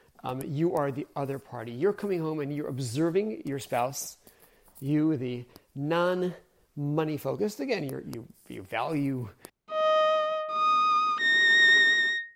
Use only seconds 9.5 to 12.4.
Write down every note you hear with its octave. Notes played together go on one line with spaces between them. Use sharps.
D#5
D#6
A#6